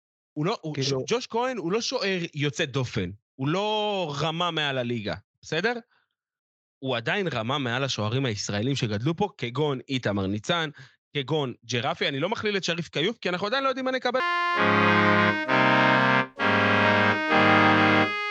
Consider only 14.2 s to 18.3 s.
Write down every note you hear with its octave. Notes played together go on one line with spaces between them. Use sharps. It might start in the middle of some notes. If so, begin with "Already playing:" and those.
Already playing: F4
G#2 F3 G#3 C#4
D#4
D#4
C3 G3 A#3 D#4
G#2 G3 A#3 C#4
D#4
G#2 D#3 G3 A#3 G#4
G#4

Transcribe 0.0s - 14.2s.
הוא לא, הוא, כאילו- ג'וש כהן הוא לא שוער יוצא דופן, הוא לא רמה מעל הליגה, בסדר? הוא עדיין רמה מעל השוערים הישראלים שגדלו פה, כגון איתמר ניצן, כגון ג'רפי, אני לא מכליל את שריף כיוף, כי אנחנו עדיין לא יודעים מה נקבל